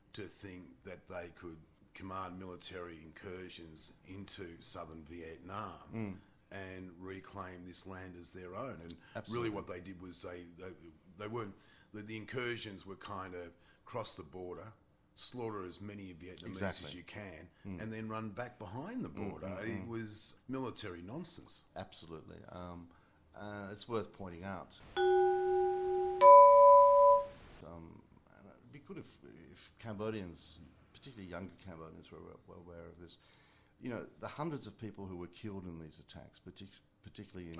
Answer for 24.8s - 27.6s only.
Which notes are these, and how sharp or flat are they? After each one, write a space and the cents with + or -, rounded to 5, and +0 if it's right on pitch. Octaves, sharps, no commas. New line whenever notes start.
F#4 +0 G5 +35
C#5 +45 B5 +15